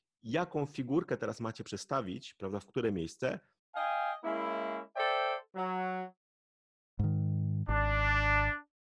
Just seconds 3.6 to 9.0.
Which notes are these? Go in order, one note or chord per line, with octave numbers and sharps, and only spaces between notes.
D#5 F5 G5 G#5
G#3 A#3 C#4 E4
A4 C5 D5 E5 G5
F#3
G#2 D#3
G#1 D4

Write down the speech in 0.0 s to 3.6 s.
jaką figurkę teraz macie przestawić, prawda, w które miejsce,